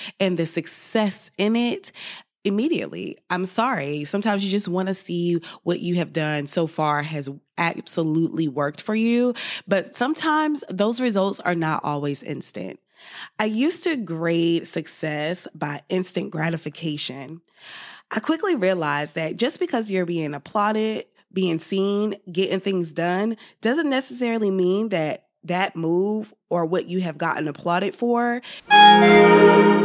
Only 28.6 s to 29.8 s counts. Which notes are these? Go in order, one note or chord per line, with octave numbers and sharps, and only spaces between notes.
F3 G#3 D#4 A#4 G#5
F5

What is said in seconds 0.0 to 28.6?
and the success in it immediately. I'm sorry. Sometimes you just want to see what you have done so far has absolutely worked for you. But sometimes those results are not always instant. I used to grade success by instant gratification. I quickly realized that just because you're being applauded, being seen, getting things done doesn't necessarily mean that that move or what you have gotten applauded for